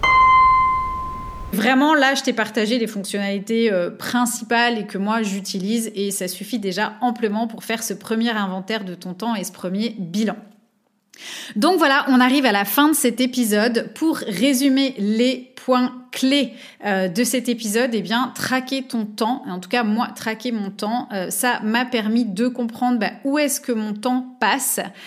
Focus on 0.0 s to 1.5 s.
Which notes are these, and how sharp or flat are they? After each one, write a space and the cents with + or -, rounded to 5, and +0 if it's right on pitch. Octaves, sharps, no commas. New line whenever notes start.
C6 -15